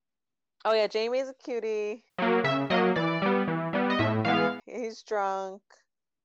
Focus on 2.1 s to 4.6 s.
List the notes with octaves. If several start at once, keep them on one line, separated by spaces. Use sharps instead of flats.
F#3 A#3
C#3 E5
F#3 A#3 D#5
E3 D5
G3 B3
E3
G3 B3
D#5
A2 E5
E3 G#3 B3 F5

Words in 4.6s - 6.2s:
He's drunk.